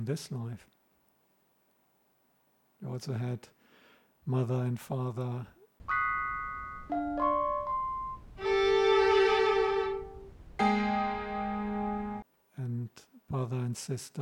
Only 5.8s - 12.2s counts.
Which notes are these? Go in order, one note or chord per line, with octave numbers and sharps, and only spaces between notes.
C#6 D#6 F#6 B6 C7
D4 F5
D5 C6 C#6
C6
G4 A4
G#3 A#3 G#4 G5 C7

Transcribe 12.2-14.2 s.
and brother and sister,